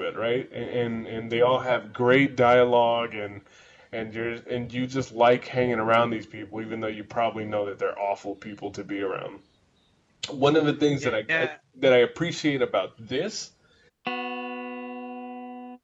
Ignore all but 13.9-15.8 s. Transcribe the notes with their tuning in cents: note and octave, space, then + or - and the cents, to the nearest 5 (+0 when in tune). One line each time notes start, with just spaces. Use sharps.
B3 +10 F#4 -25